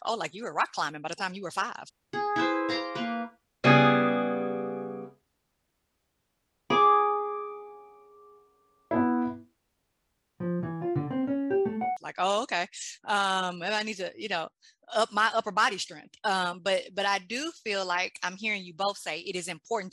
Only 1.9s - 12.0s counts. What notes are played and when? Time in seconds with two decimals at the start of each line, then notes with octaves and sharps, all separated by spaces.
2.13 G#4
2.36 E4 B4 C5
2.69 F5 A#5 C6 D6
2.95 A#3 B4
3.64 C#3 G3 B3 E4 G4 G#4
6.70 G#4 D6
8.91 B3 E4
10.40 F3
10.63 E3
10.82 F4
10.96 D3
11.11 C4
11.27 C#4
11.50 G4
11.66 A3
11.81 F#5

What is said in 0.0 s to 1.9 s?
Oh, like you were rock climbing by the time you were five.